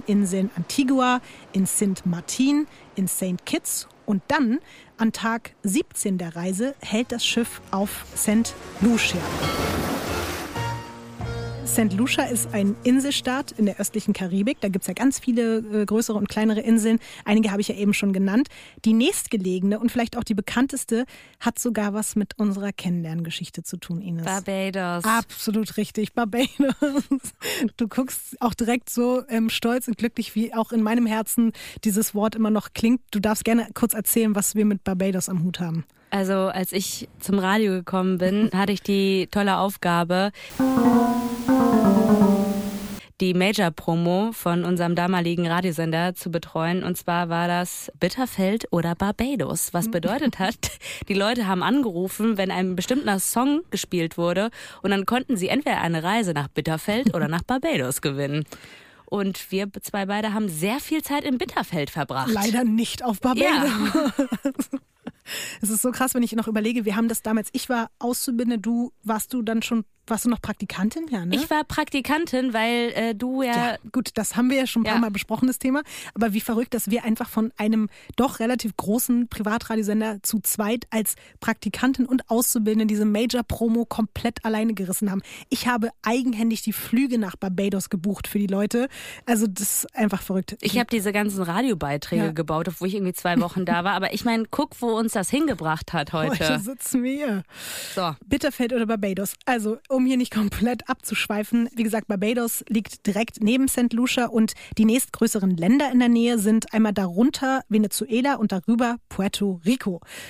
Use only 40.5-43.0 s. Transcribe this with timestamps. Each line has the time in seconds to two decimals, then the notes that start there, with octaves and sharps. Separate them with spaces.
40.60 C4
40.77 A#3
40.85 B3
40.93 A#3
41.48 C4
41.60 A#3
41.73 A3
41.85 G3
41.96 A3
42.09 G#3
42.21 G3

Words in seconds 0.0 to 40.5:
Inseln Antigua, in Sint Martin, in St. Kitts und dann an Tag 17 der Reise hält das Schiff auf St. Lucia. St. Lucia ist ein Inselstaat in der östlichen Karibik. Da gibt's ja ganz viele äh, größere und kleinere Inseln. Einige habe ich ja eben schon genannt. Die nächstgelegene und vielleicht auch die bekannteste hat sogar was mit unserer Kennenlerngeschichte zu tun, Ines. Barbados. Absolut richtig, Barbados. Du guckst auch direkt so ähm, stolz und glücklich, wie auch in meinem Herzen dieses Wort immer noch klingt. Du darfst gerne kurz erzählen, was wir mit Barbados am Hut haben. Also als ich zum Radio gekommen bin, hatte ich die tolle Aufgabe,